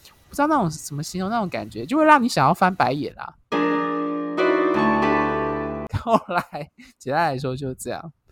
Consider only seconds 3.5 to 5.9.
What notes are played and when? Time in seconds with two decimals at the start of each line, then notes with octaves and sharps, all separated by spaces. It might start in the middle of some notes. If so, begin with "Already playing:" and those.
3.52 F3 D4 G#4 A#4
4.37 D#4 E4 F#4 B4 C5 D5
4.74 D2 A5 C#6
5.02 D4 G4 A4 B4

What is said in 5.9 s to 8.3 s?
后来简单来说就是这样，